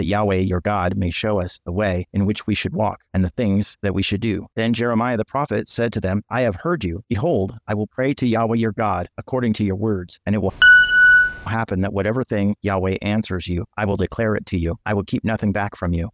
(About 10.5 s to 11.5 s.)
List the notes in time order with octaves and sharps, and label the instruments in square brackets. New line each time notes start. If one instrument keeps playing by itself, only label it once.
[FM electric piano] F#6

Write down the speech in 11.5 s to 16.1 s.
happen that whatever thing Yahweh answers you, I will declare it to you. I will keep nothing back from you.